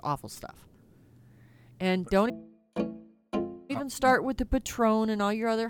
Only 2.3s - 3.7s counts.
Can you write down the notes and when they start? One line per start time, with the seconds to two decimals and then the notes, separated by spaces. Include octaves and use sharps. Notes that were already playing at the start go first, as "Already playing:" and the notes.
Already playing: E3 A3
2.76 E3 A3 C#4
3.33 F3 G#3 C4 F4 A4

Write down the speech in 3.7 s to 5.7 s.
even start with the Patron and all your other